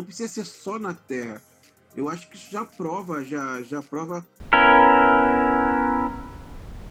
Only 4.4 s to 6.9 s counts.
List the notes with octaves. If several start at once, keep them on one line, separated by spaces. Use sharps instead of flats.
B3 C#4 E4 A#4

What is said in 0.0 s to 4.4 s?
precisa ser só na Terra. Eu acho que isso já prova, já, já prova